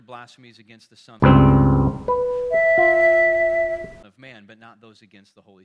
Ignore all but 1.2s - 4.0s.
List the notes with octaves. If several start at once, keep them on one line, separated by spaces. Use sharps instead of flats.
C#2 G2 C4
B4
E5
F4